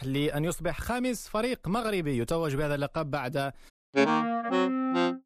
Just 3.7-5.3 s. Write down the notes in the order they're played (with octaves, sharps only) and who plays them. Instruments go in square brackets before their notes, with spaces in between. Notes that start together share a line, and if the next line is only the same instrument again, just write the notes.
[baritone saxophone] C#3 [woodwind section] A3
[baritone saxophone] D#3 [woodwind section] A#3
[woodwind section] A#3
[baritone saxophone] F#3 [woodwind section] C4
[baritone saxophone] F3